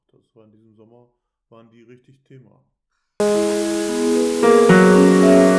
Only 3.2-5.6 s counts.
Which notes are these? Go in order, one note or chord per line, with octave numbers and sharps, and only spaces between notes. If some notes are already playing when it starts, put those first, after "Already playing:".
Already playing: G#3
E4
G#4
B3
B4
A#3 G#4
F#3 C#5
C#4
E5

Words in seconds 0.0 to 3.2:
Das war in diesem Sommer, waren die richtig Thema.